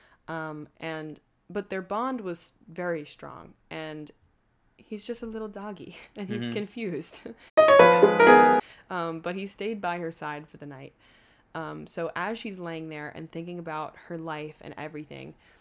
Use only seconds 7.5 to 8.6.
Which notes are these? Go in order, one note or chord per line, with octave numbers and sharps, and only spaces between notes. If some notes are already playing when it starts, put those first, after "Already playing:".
D#5
C#5
F3 B4
G#3
A#4
B3 G#4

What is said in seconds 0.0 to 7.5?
um, and but their bond was very strong, and he's just a little doggy, and he's Mhm. confused.